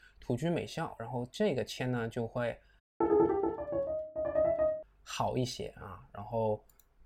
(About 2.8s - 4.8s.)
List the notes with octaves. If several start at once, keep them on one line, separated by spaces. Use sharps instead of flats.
A4
G#4
A4
G4
A4
D5
C#5
D#5
D#5
D5
D#5
E5
D#5